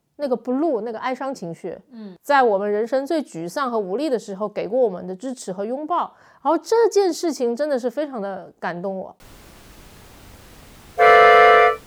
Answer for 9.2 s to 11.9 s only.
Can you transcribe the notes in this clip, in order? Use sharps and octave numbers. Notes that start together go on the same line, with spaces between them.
A4 B4 C5 D5 E5 F5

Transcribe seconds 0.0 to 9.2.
那个 blue 那个哀伤情绪，嗯，在我们人生最沮丧和无力的时候，给过我们的支持和拥抱，然后这件事情真的是非常的感动我。